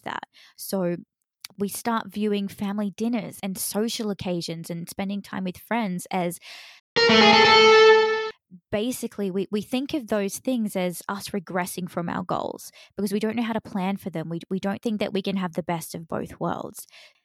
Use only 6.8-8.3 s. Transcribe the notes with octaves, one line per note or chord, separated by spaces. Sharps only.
A#4
A3
G#4
A4
A4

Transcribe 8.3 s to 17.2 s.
basically we, we think of those things as us regressing from our goals because we don't know how to plan for them. We, we don't think that we can have the best of both worlds.